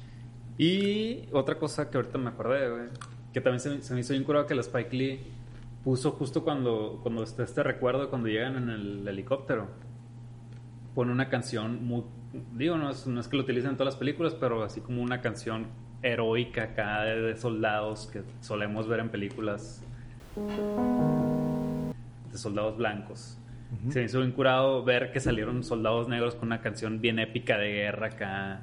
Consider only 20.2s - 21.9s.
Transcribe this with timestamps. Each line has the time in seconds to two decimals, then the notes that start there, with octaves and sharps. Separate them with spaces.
20.37 G#3
20.58 G#3
20.78 B3
20.99 D#3
21.20 D#3